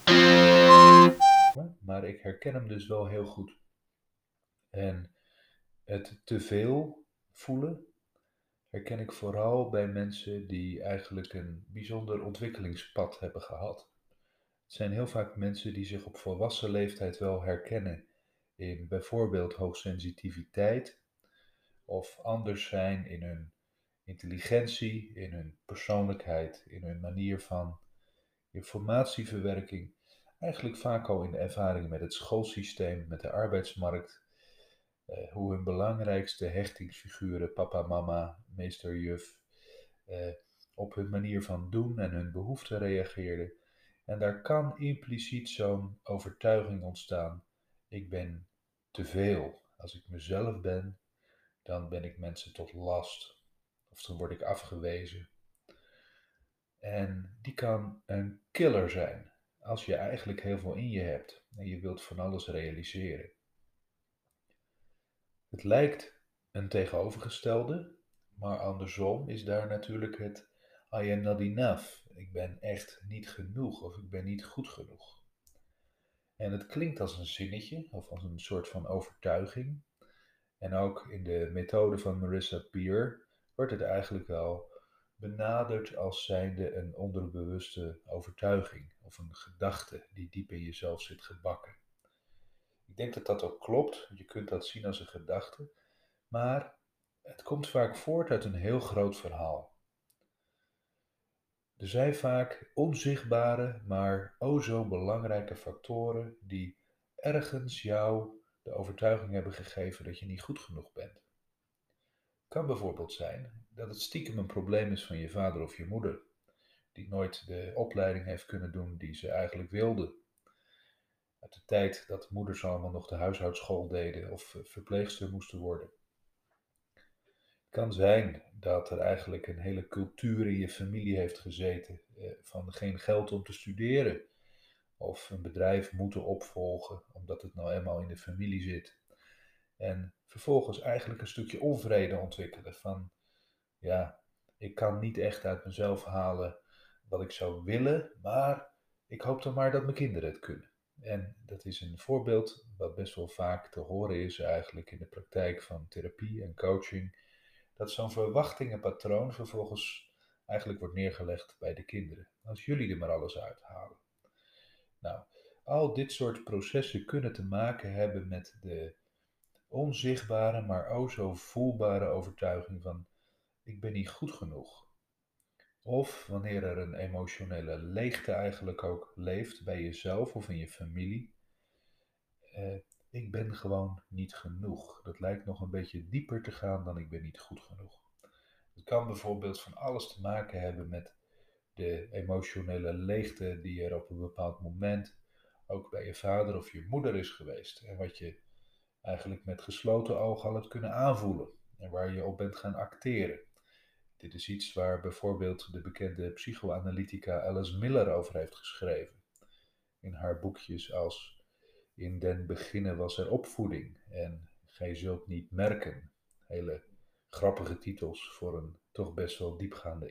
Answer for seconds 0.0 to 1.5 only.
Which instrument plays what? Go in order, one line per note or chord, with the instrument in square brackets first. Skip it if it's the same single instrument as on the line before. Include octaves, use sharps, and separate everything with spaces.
[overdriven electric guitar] F3 C4
[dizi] C6
G5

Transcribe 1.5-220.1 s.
me, maar ik herken hem dus wel heel goed. En het te veel voelen herken ik vooral bij mensen die eigenlijk een bijzonder ontwikkelingspad hebben gehad. Het zijn heel vaak mensen die zich op volwassen leeftijd wel herkennen in bijvoorbeeld hoogsensitiviteit of anders zijn in hun intelligentie, in hun persoonlijkheid, in hun manier van informatieverwerking. Eigenlijk vaak al in de ervaringen met het schoolsysteem, met de arbeidsmarkt eh, hoe hun belangrijkste hechtingsfiguren, papa, mama, meester, juf, eh, op hun manier van doen en hun behoeften reageerden. En daar kan impliciet zo'n overtuiging ontstaan: ik ben te veel. Als ik mezelf ben, dan ben ik mensen tot last. Of dan word ik afgewezen. En die kan een killer zijn als je eigenlijk heel veel in je hebt en je wilt van alles realiseren. Het lijkt een tegenovergestelde, maar andersom is daar natuurlijk het I am not enough. Ik ben echt niet genoeg of ik ben niet goed genoeg. En het klinkt als een zinnetje of als een soort van overtuiging. En ook in de methode van Marissa Peer wordt het eigenlijk wel benaderd als zijnde een onderbewuste overtuiging of een gedachte die diep in jezelf zit gebakken. Ik denk dat dat ook klopt. Je kunt dat zien als een gedachte. Maar het komt vaak voort uit een heel groot verhaal. Er zijn vaak onzichtbare, maar o zo belangrijke factoren die ergens jou de overtuiging hebben gegeven dat je niet goed genoeg bent. Kan bijvoorbeeld zijn dat het stiekem een probleem is van je vader of je moeder, die nooit de opleiding heeft kunnen doen die ze eigenlijk wilde uit de tijd dat moeders allemaal nog de huishoudschool deden of eh, verpleegster moesten worden. Het kan zijn dat er eigenlijk een hele cultuur in je familie heeft gezeten eh, van geen geld om te studeren of een bedrijf moeten opvolgen omdat het nou eenmaal in de familie zit. En vervolgens eigenlijk een stukje onvrede ontwikkelen van ja, ik kan niet echt uit mezelf halen wat ik zou willen, maar ik hoop dan maar dat mijn kinderen het kunnen. En dat is een voorbeeld wat best wel vaak te horen is eigenlijk in de praktijk van therapie en coaching. Dat zo'n verwachtingenpatroon vervolgens eigenlijk wordt neergelegd bij de kinderen. Als jullie er maar alles uithalen. Nou, al dit soort processen kunnen te maken hebben met de onzichtbare, maar o zo voelbare overtuiging van ik ben niet goed genoeg. Of wanneer er een emotionele leegte eigenlijk ook leeft bij jezelf of in je familie. Eh, ik ben gewoon niet genoeg. Dat lijkt nog een beetje dieper te gaan dan ik ben niet goed genoeg. Het kan bijvoorbeeld van alles te maken hebben met de emotionele leegte die er op een bepaald moment ook bij je vader of je moeder is geweest. En wat je eigenlijk met gesloten ogen al hebt kunnen aanvoelen. En waar je op bent gaan acteren. Dit is iets waar bijvoorbeeld de bekende psychoanalytica Alice Miller over heeft geschreven. In haar boekjes als In den beginnen was er opvoeding en Gij zult niet merken. Hele grappige titels voor een toch best wel diepgaande